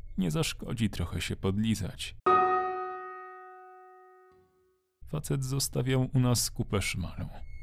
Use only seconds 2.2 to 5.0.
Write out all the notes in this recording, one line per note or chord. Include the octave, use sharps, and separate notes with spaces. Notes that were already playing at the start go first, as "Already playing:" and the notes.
F#4 D#6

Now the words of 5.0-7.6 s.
Facet zostawiał u nas kupę szmalu.